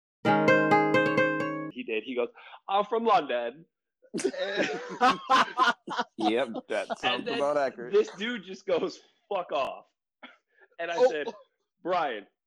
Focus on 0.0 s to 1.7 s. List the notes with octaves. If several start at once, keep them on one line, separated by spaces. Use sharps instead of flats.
D#3 G#3 C#4 A#4
C5
G#4
C5
C#5
C5
C#5